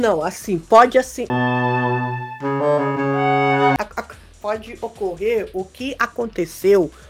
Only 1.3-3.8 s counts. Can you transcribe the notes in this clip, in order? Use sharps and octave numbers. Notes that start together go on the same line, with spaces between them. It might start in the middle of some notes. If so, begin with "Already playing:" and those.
Already playing: B2 A5
C#3
D3
C#3
C#3
F#5